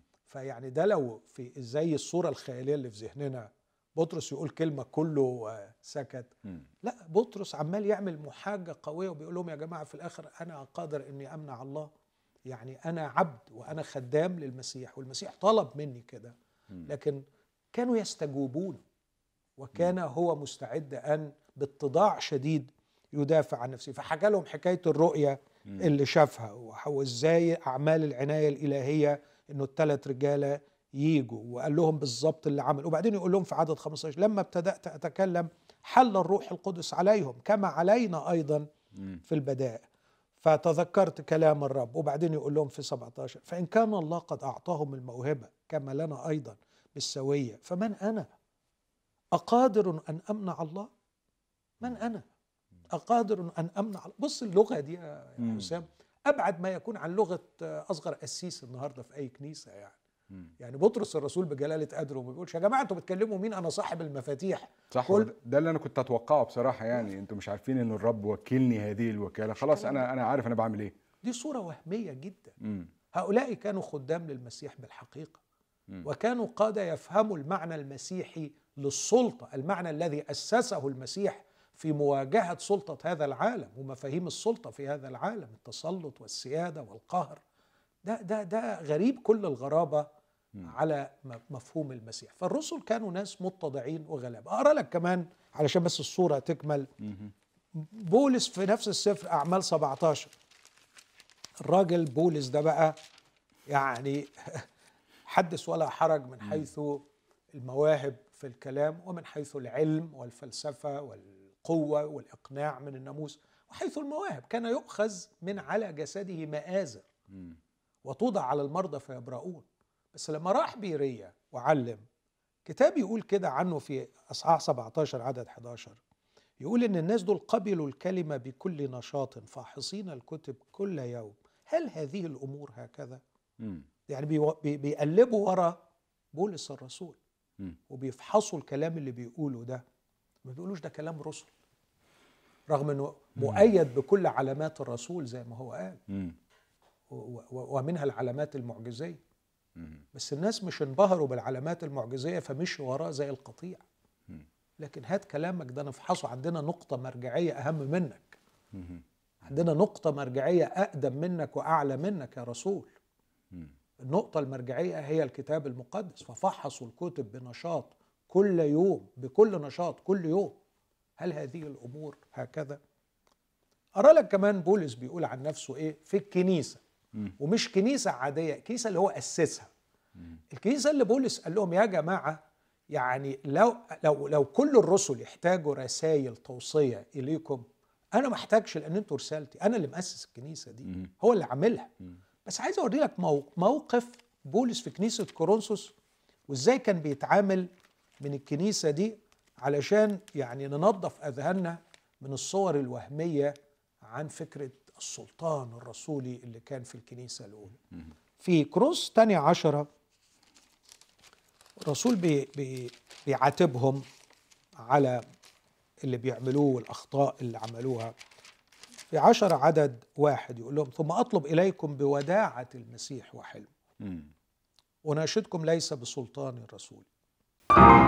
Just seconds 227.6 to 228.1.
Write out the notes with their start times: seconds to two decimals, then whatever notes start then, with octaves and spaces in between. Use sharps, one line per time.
227.70 D6
227.76 C2 A#2 F3 D#6
227.89 C6